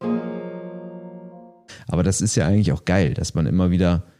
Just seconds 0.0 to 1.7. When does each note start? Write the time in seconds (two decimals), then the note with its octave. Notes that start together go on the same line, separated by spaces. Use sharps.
0.01 F3 F#3 A#3 G#4 D#5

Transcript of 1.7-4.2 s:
Aber das ist ja eigentlich auch geil, dass man immer wieder